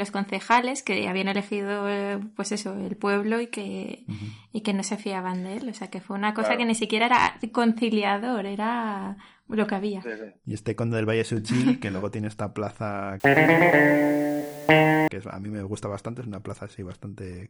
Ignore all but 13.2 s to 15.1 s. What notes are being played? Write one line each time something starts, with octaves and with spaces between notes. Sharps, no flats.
C#3
D#3
E3
F3
D3
D#3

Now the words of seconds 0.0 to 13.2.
los concejales que habían elegido eh, pues eso el pueblo y que y que no se fiaban de él, o sea que fue una cosa Claro. que ni siquiera era conciliador, era Lo que había. Sí, sí. Y este conde del Valle Suchi, que luego tiene esta plaza